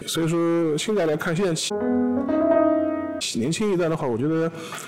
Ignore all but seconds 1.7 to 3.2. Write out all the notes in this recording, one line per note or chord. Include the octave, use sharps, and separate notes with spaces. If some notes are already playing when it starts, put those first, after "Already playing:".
Already playing: G#3
B3
C#4
D#4
E4
D#4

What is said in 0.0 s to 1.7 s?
所以说，现在来看，现在